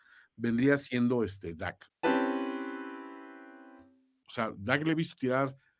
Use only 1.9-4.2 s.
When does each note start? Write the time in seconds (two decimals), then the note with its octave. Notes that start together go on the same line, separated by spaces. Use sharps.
2.03 C4 C#4 E4 G4 B4 A5